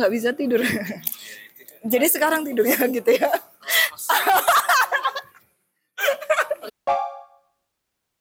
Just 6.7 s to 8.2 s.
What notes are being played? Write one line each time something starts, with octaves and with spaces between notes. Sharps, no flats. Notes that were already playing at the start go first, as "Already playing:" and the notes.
C#5 F5 G5 G#5 D6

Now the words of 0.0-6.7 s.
nggak bisa tidur jadi sekarang tidurnya gitu ya Oh